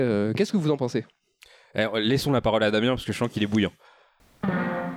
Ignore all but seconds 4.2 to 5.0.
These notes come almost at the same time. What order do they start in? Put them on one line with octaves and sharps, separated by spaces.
G3 F3 C4 A#3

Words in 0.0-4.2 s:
Euh, Qu'est-ce que vous en pensez? Eh, laissons la parole à Damien parce que je sens qu'il est bouillant.